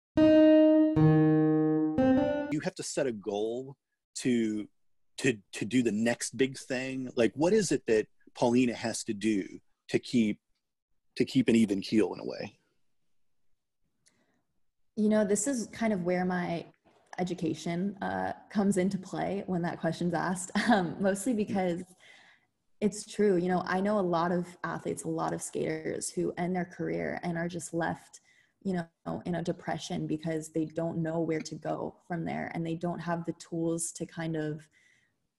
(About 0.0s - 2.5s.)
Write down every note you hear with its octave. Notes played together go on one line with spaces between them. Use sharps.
D#4
D#3
C4
D4